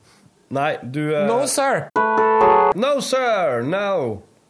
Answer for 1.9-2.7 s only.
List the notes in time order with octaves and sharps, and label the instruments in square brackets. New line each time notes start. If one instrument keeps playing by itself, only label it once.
[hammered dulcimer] A3 B4
A4
F#3 G#4